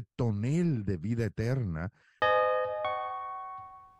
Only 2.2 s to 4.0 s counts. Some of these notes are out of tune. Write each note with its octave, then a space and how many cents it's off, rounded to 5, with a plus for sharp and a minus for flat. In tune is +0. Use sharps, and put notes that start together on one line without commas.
C5 -40 D#5 -20 G#5 +25
F#5 +40 C#6 +0